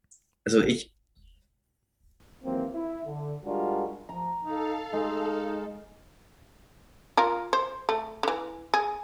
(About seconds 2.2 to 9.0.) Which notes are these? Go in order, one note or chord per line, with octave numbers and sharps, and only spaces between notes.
D#2 E3 F#3 A#3 C4
E4
D3
G3 G#3 D4 F4 F#4 A#4
F3 A#5
D#4 A4 F5
G#3 D#4
F4 A#4
C5
A3
D3 E3
G#4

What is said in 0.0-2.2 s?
Also ich,